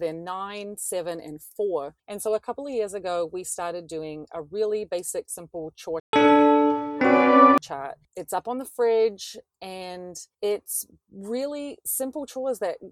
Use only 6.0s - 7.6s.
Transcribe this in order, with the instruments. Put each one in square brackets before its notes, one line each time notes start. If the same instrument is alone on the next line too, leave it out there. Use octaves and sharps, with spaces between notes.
[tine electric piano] D4 A4
[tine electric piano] C4 F#4 [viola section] C#4 B4 D5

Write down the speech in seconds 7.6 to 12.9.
chart. It's up on the fridge and it's really simple chores that